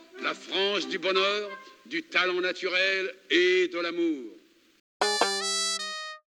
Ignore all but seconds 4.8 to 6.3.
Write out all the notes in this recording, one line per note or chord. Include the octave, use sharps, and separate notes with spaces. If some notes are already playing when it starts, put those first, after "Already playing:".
G#3 G#4 D5
G3 G4
E5
D#5